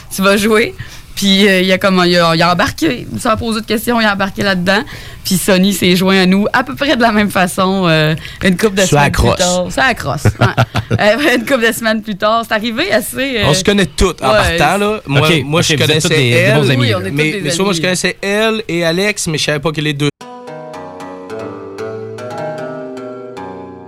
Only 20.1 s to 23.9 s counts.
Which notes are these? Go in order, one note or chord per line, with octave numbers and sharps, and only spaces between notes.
B3
D#3
F#2
F#2
A2
G2
A2
B2
E3
D#3
C3
B2
F#2